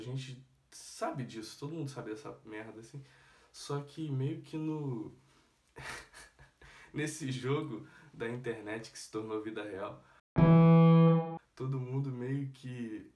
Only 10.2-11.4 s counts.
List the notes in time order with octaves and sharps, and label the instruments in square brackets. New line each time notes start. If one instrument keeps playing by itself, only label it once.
[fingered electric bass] E3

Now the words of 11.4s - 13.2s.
todo mundo meio que.